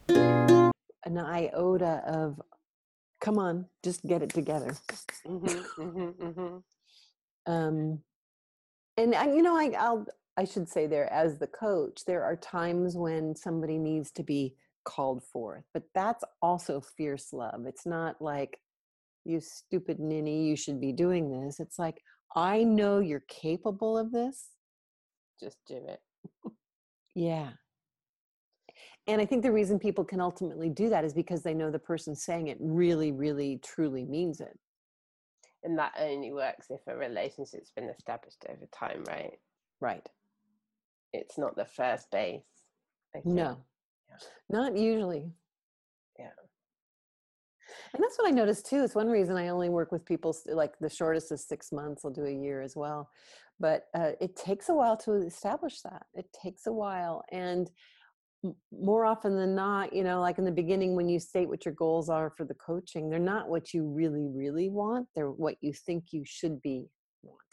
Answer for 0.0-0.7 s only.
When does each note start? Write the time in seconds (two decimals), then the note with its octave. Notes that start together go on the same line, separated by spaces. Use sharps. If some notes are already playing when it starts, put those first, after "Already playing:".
0.09 F4
0.15 B2 B3 D4 G#4
0.48 F4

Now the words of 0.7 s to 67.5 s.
an iota of come on just get it together. Mm-hmm, mm-hmm, mm-hmm. um and I, you know I, i'll i should say there as the coach there are times when somebody needs to be called forth but that's also fierce love. It's not like you stupid ninny you should be doing this it's like i know you're capable of this Just do it. yeah and i think the reason people can ultimately do that is because they know the person saying it really really truly means it And that only works if a relationship's been established over time, right? right It's not the first base. No, Yeah. not usually. Yeah. And that's what I noticed too. It's one reason I only work with people like the shortest is six months. I'll do a year as well, but uh, it takes a while to establish that. It takes a while, and more often than not, you know, like in the beginning when you state what your goals are for the coaching, they're not what you really, really want. They're what you think you should be wanting.